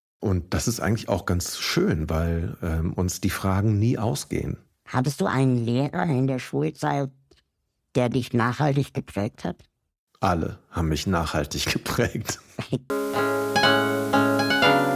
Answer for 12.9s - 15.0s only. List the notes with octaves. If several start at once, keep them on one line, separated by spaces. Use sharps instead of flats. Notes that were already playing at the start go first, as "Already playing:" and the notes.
Already playing: G#3 C#4
A2 G#3 C#4
G#5
A2 G#3 C#4 F#5
A2 G#3 C#4
G#5
F#5
C#3 F#3 B3 D4 F5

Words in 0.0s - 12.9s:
Und das ist eigentlich auch ganz schön, weil ähm, uns die Fragen nie ausgehen. Hattest du einen Lehrer in der Schulzeit, der dich nachhaltig geprägt hat? Alle haben mich nachhaltig geprägt.